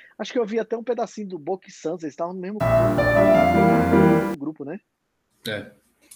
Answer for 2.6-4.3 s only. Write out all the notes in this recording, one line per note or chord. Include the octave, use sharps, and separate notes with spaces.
A#1 E5
A#2 G3 D4
A#1 D5
A#2 G3 D4 E5
F2 F5
E3 G3 A#3
F2
E3 G3 A#3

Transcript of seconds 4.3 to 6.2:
grupo, né? É.